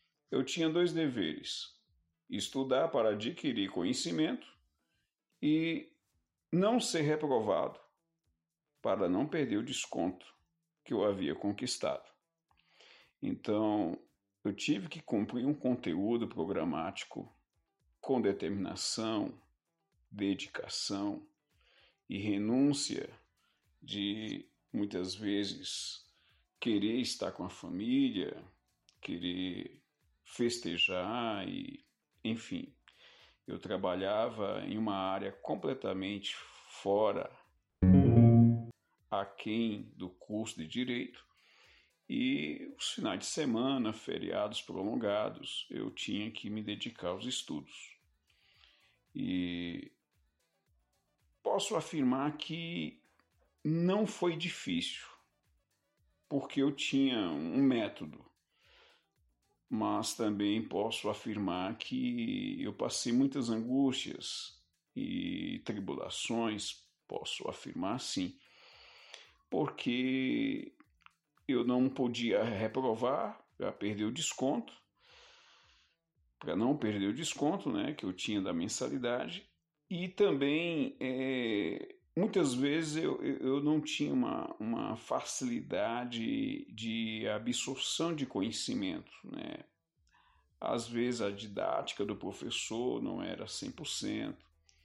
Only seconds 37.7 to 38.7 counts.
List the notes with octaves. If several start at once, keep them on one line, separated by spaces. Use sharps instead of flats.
F#2
C#3
A#2
A#2